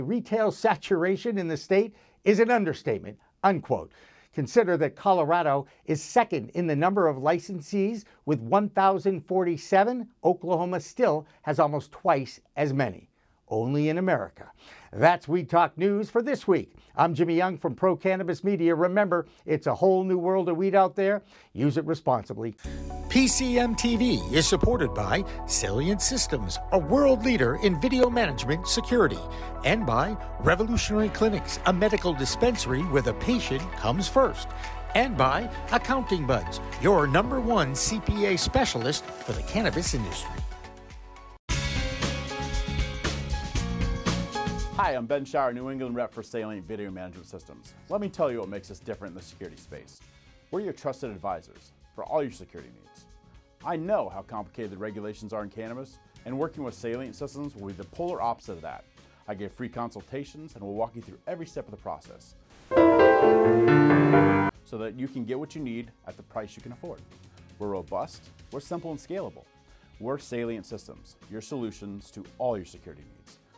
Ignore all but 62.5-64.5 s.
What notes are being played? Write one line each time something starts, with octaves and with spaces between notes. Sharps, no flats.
C5
E4 A#4 D5
A#4
G4 A4 C5
A3 F4 A4
A#2
D3
A1
G2 G4 A#4